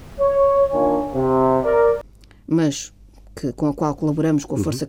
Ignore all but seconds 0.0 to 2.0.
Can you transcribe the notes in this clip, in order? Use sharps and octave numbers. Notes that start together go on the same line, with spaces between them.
C#5
D#3 A#3 D4 F4 C#5 G#5
C3
A#4 D5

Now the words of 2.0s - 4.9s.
mas que, com a qual colaboramos com a força uhum.